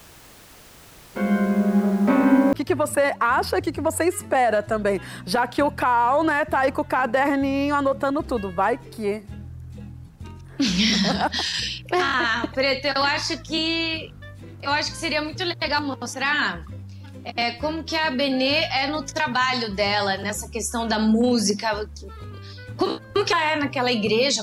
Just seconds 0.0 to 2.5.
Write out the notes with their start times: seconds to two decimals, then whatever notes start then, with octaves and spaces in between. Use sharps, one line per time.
1.16 G3 G#3 F4 F#4 C5
2.07 G2 C4 C#4